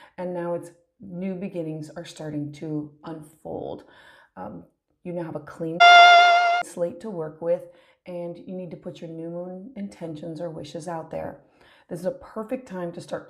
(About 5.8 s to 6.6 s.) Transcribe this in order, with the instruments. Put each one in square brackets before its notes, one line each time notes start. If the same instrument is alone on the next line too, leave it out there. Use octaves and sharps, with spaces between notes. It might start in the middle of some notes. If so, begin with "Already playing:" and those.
Already playing: [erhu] F5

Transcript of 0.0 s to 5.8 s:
and now it's new beginnings are starting to unfold. Um, you now have a clean